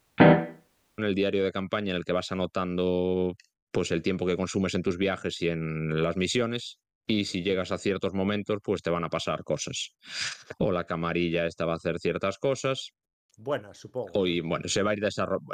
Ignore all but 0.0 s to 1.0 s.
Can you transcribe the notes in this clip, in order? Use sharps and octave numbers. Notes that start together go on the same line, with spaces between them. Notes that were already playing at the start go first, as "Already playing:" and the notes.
E2 D#3 G3 B3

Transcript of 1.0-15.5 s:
en el diario de campaña en el que vas anotando pues el tiempo que consumes en tus viajes y en las misiones. Y si llegas a ciertos momentos, pues te van a pasar cosas. O la camarilla esta va a hacer ciertas cosas. Buenas, supongo. Y, bueno, se va a ir desarrollando.